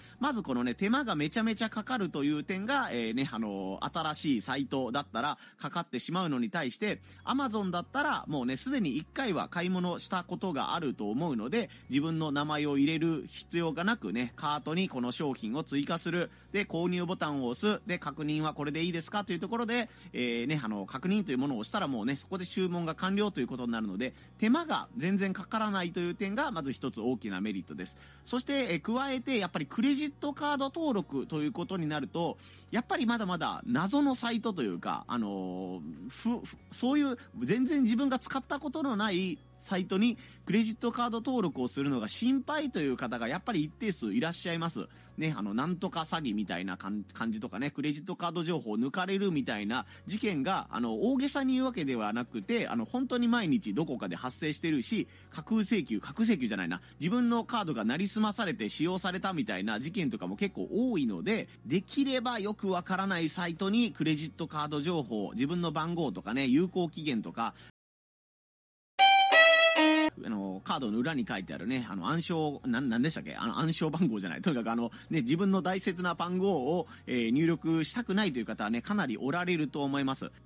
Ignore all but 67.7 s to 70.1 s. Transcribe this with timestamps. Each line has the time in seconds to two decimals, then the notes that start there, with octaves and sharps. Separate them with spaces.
68.97 G5
69.30 E5
69.74 D#4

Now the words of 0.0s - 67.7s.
まずこのね、手間がめちゃめちゃかかるという点が、えー、ね、あの新しいサイトだったらかかってしまうのに対して、Amazon だったらもうね、すでに1回は買い物したことがあると思うので、自分の名前を入れる必要がなくね、カートにこの商品を追加する。で、購入ボタンを押す。で、確認はこれでいいですかというところで、えー、ね、あの、確認というものを押したらもうね、そこで注文が完了ということになるので、手間が全然かからないという点が、まず一つ大きなメリットです。そして、え加えて、やっぱりクレジットカード登録ということになると、やっぱりまだまだ謎のサイトというか、あのー、ふ、そういう全然自分が使ったことのないサイトにクレジットカード登録をするのが心配という方がやっぱり一定数いらっしゃいます。ね、あの、なんとか詐欺みたいな感じとかね、クレジットカード情報を抜かれるみたいな事件が、あの、大げさに言うわけではなくて、あの、本当に毎日どこかで発生してるし、架空請求、架空請求じゃないな、自分のカードがなりすまされて使用されたみたいな事件とかも結構多いので、できればよくわからないサイトにクレジットカード情報、自分の番号とかね、有効期限とか、